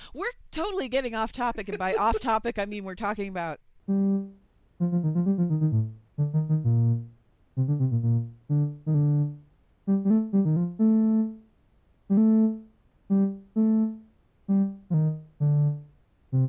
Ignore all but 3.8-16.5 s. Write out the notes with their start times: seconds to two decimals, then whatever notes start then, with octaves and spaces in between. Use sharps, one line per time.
3.88 G3
4.80 F3
4.92 F3
5.03 D#3
5.15 F3
5.26 G3
5.38 F3
5.50 D#3
5.61 D#3
5.72 A2
6.18 D3
6.34 D#3
6.49 D#3
6.64 A#2
7.57 C3
7.68 D3
7.80 C3
7.91 A#2
8.03 A#2
8.49 D3
8.86 D#3
8.94 D3
9.87 G3
10.05 G3
10.10 A3
10.33 G3
10.45 D#3
10.56 F3
10.79 A3
12.10 G3
12.17 A3
13.10 G3
13.56 A3
14.48 G3
14.90 F3
14.94 D#3
15.40 D3
16.32 C3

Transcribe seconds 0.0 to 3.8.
We're totally getting off topic, and by off topic, I mean we're talking about